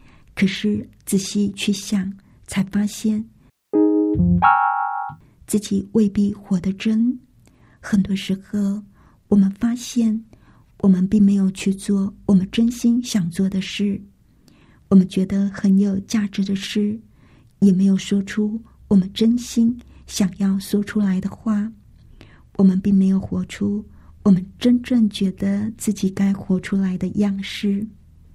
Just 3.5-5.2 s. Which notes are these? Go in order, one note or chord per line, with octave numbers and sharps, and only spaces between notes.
D#4 G#4
C#2 F#2 F3
G5 G#5 A#5 C#6 E6 F6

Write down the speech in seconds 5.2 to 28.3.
自己未必活得真。很多时候，我们发现我们并没有去做我们真心想做的事，我们觉得很有价值的事，也没有说出我们真心想要说出来的话。我们并没有活出我们真正觉得自己该活出来的样式，